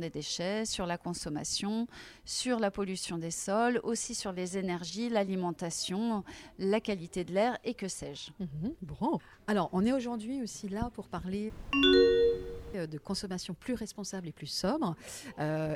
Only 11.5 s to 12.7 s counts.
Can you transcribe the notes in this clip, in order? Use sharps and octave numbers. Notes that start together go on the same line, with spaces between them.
C#4
F#4
A#4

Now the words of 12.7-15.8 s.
euh, de consommation plus responsable et plus sobre. Euh,